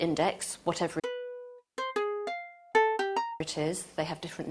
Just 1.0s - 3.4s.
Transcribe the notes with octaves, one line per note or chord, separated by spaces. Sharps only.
B4
C5
G#4
F5
A4
G4
A#5